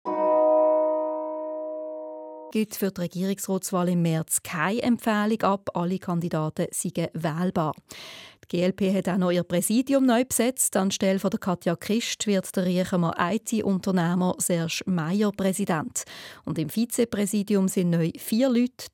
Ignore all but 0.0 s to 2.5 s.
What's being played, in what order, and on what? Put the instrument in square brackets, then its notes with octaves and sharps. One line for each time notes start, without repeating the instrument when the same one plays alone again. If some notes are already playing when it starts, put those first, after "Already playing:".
[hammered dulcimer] D#4 F#4 B4 B5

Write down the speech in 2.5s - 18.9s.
gibt für die Regierungsratswahl im März keine Empfehlung ab. Alle Kandidaten seien wählbar. Die GLP hat auch noch ihr Präsidium neu besetzt. Anstelle von der Katja Christ wird der Riechemer IT-Unternehmer Serge Meyer Präsident. Und im Vizepräsidium sind neu vier Leute: